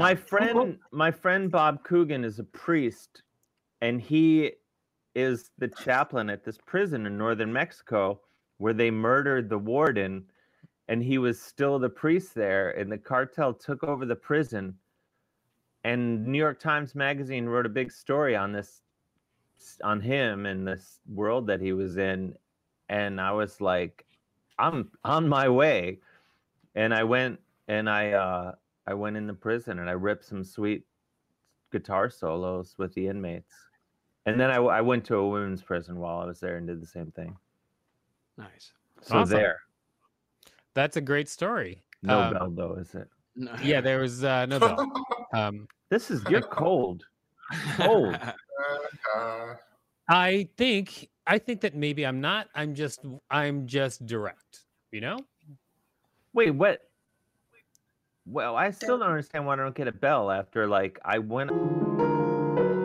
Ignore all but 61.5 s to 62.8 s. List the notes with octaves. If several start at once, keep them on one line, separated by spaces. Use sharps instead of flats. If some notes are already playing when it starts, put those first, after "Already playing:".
Already playing: E3 F3 G#4
D3
G#3
D3 A#4
F3
D3
F#3 B4